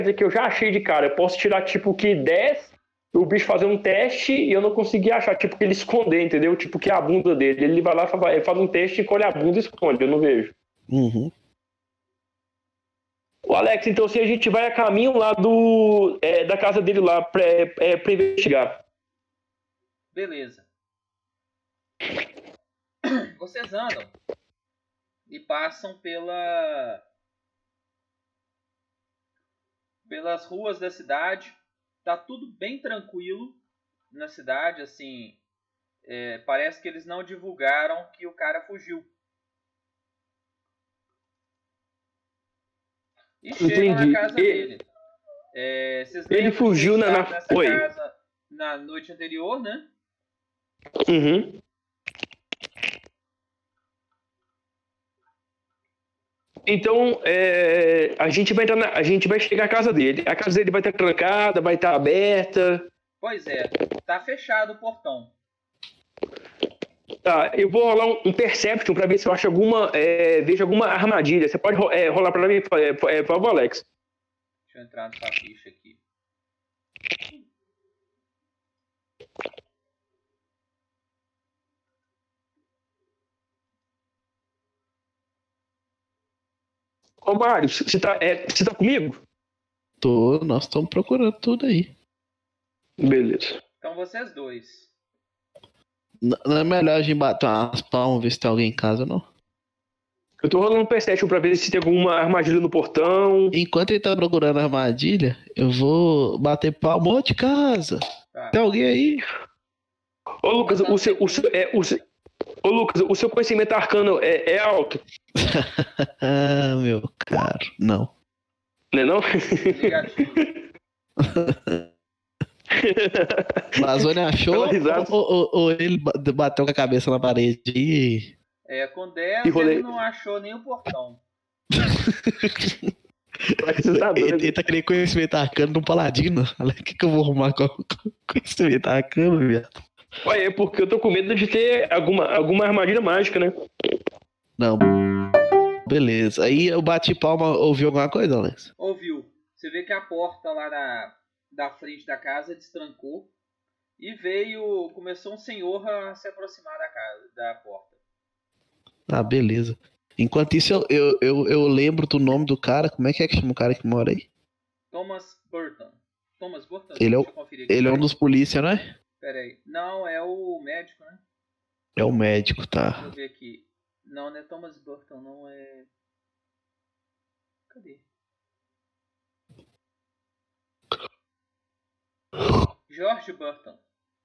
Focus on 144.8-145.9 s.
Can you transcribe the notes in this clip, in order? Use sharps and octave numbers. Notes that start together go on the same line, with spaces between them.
G2
D5
G4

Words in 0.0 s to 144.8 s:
dizer que eu já achei de cara. Eu posso tirar, tipo, que 10, o bicho fazer um teste e eu não consegui achar, tipo, que ele esconder, entendeu? Tipo, que é a bunda dele. Ele vai lá, faz um teste, encolhe a bunda e esconde, eu não vejo. Uhum. O Alex, então, se a gente vai a caminho lá do, é, da casa dele lá pra, é, pra investigar. Beleza. Vocês andam e passam pela pelas ruas da cidade. Tá tudo bem tranquilo na cidade, assim. É, parece que eles não divulgaram que o cara fugiu. E chegam na casa ele, dele. É, ele fugiu na, na... casa na noite anterior, né? Uhum. Então, é, a, gente vai na, a gente vai chegar à casa dele. A casa dele vai estar trancada, vai estar aberta. Pois é, tá fechado o portão. Tá, eu vou rolar um, um Perception para ver se eu acho alguma. É, vejo alguma armadilha. Você pode é, rolar para mim, é, por favor, Alex? Deixa eu entrar nessa ficha aqui. Ô, Mário, você tá, é, tá comigo? Tô, nós estamos procurando tudo aí. Beleza. Então vocês dois. Não é melhor a gente bater umas palmas, ver se tem alguém em casa, não? Eu tô rolando um Perception pra ver se tem alguma armadilha no portão. Enquanto ele tá procurando a armadilha, eu vou bater palma de casa. Tá. Tem alguém aí? Ô, Lucas, o seu, o seu, é, o seu, ô, Lucas, o seu conhecimento arcano é, é alto, ah, meu caro. Não. né não? Negativo. Lazone achou ou, ou- ou ele ba- bateu com a cabeça na parede e. É, com 10 E rolei. ele não achou nem o portão. Você tá Ele, doido. ele tá querendo conhecimento arcano de um paladino. Olha, o que, que eu vou arrumar com, com conhecimento arcano, viado? Olha, é porque eu tô com medo de ter alguma, alguma armadilha mágica, né? Não,